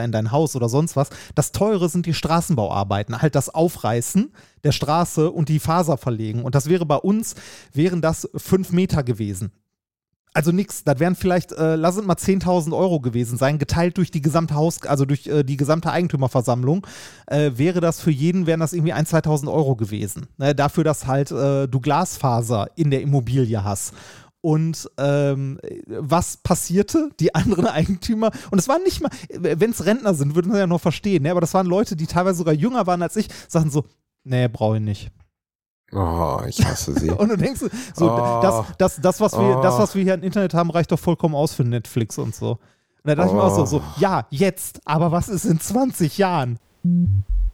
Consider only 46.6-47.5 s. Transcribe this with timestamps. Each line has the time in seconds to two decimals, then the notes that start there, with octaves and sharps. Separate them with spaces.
46.84 F3
47.06 G2
47.29 F1